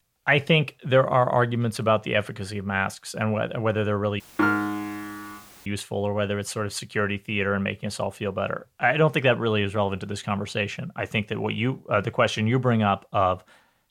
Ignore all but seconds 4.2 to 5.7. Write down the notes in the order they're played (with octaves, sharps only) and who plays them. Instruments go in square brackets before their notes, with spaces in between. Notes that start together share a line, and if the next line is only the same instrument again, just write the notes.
[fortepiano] G#2 F6